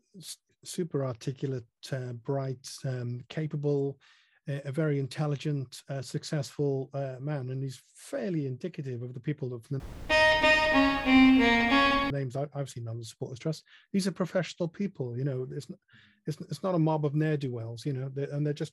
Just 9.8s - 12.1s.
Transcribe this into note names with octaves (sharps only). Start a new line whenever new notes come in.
D#4
D#4
C#4
C4
A#3
C#4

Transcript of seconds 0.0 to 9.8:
super articulate, uh, bright, um, capable, a very intelligent, uh, successful uh, man, and he's fairly indicative of the people from